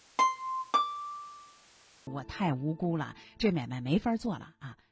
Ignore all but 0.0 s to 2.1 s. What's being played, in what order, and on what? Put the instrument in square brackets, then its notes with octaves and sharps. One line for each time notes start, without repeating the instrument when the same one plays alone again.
[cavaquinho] C6
D6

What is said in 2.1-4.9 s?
我太无辜了，这买卖没法做了啊！